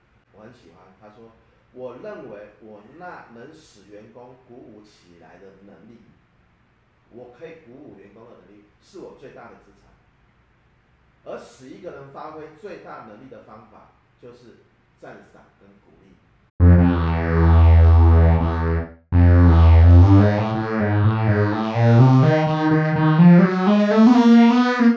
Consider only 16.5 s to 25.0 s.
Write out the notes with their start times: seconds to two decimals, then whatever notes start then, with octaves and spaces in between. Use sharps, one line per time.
16.60 F2
16.78 F2
16.95 E2
18.40 E2
19.12 F2
19.47 E2
19.84 F2
20.01 G2
20.19 G#2
20.38 A2
20.55 A2
20.80 G#2
21.03 A2
21.27 G#2
21.52 A2
21.75 A#2
21.99 C3
22.23 D#3
22.47 D#3
22.71 D#3
22.96 D#3
23.18 F3
23.39 G3
23.43 F#3
23.67 G#3
23.91 A3
24.07 B3
24.14 A#3
24.50 B3
24.80 A#3